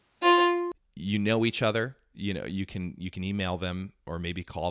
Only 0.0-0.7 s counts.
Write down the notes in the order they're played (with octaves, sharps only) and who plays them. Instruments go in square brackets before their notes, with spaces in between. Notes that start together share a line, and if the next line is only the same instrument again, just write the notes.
[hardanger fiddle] F4